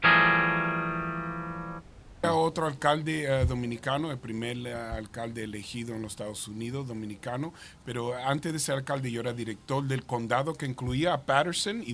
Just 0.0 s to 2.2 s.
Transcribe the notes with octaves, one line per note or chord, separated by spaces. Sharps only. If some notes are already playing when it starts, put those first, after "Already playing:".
E3 F3 G3 A3 G#4 A#4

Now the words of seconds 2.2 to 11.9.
había otro alcalde eh, dominicano, el primer eh, alcalde elegido en los Estados Unidos, dominicano, pero antes de ser alcalde yo era director del condado que incluía a Patterson y